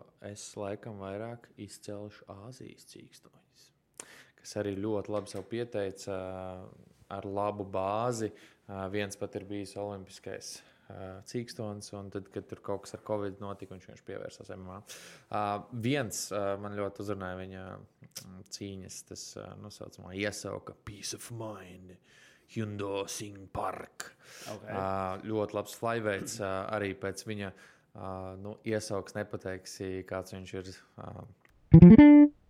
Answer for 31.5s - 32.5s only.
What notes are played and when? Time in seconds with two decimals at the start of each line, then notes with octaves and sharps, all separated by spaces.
31.74 E3
31.82 F3
31.90 A3
31.98 D4